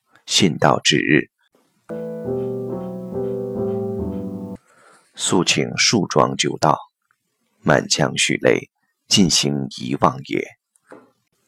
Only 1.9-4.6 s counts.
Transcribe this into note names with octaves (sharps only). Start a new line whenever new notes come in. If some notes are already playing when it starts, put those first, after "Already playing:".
Already playing: E3 A3 E4 B4 D5
B2 G3 C4 G4
F#3 C4 E4
B2 G3 C4 G4 B4
A2 G3 C4 G4
G2 F#3 B3 E4 B4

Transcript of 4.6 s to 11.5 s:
速请树桩就道，满腔蓄泪，尽行遗忘也。